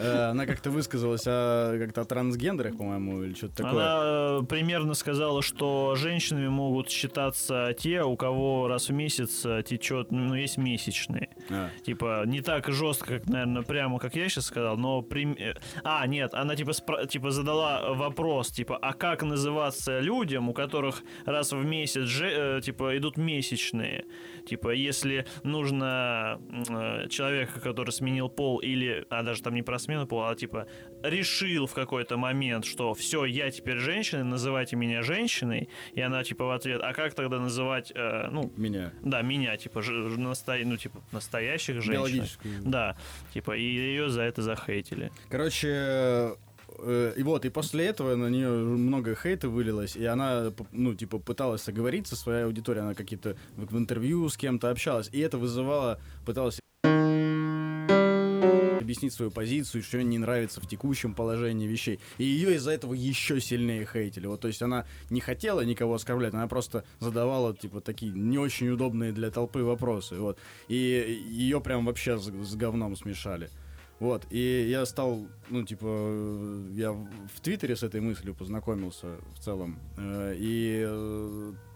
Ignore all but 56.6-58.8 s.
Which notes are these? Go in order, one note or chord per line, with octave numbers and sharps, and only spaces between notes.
D#3
G3
F#3